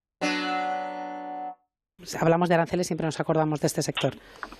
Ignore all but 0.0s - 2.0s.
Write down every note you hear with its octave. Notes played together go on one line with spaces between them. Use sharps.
F#3 B3 D4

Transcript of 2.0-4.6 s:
hablamos de aranceles siempre nos acordamos de este sector.